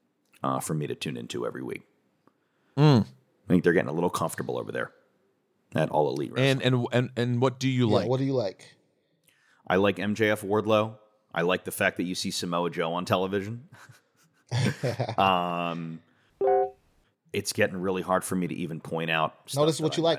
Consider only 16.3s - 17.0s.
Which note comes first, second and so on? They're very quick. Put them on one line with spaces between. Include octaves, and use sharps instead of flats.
G4 C5 F#5